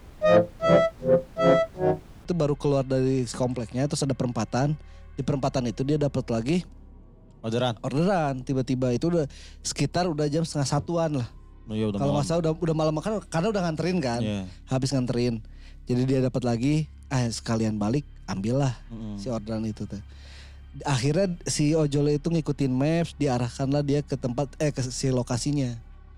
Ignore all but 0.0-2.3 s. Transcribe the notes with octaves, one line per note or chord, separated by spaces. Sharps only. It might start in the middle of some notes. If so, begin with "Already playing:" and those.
A2 F3 D#5
F2 C3 E3 G3 E5
E2 C3 F3
E2 C#3 F3 E5
F#2 D#3 F#3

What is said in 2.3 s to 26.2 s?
itu baru keluar dari kompleknya terus ada perempatan. Di perempatan itu dia dapat lagi Orderan. orderan tiba-tiba itu udah sekitar udah jam setengah satuan lah. Oh, iya, Kalau salah udah udah malam makan karena udah nganterin kan. Iya. Habis nganterin. Jadi dia dapat lagi ah sekalian balik ambillah Mm-mm. si orderan itu tuh. akhirnya si ojol itu ngikutin maps diarahkanlah dia ke tempat eh ke si lokasinya